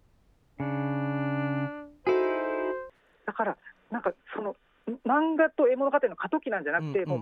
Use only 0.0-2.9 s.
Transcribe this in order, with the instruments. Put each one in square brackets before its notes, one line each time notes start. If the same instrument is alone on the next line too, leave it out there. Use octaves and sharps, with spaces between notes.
[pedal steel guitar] C#3 [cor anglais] D4
[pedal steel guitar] D#4 E4 G#4 [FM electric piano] F#4 A4 [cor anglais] C5